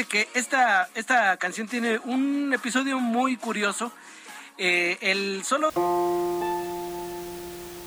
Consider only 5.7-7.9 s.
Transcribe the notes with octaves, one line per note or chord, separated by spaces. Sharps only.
F3
A5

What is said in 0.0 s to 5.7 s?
que esta, esta canción tiene un episodio muy curioso eh, el solo